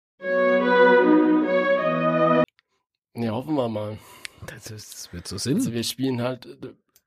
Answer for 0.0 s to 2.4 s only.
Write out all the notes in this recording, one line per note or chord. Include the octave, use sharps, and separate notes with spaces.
F#3 B3 C#5
B4
D#4
C#5
E3 B3 D#5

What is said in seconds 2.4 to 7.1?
Ja, hoffen wir mal. Das, ist, das wird so Also Sinn. wir spielen halt äh,